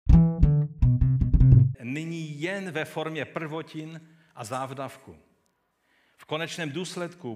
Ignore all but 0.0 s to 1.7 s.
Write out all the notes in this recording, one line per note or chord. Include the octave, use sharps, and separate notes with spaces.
D3
E3
D3
B2
C3
B2
D3
C3
A2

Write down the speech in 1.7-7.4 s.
nyní jen ve formě prvotin a závdavku. V konečném důsledku